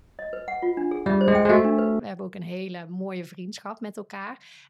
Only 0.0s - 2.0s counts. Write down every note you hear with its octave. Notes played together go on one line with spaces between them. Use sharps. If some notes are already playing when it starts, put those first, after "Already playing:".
D#5
B4
F#5
F4
D4
G#4
G3 E5
C5
G#3
G5
G#3
A3 F#4
D4
B4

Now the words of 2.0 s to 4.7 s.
We hebben ook een hele mooie vriendschap met elkaar.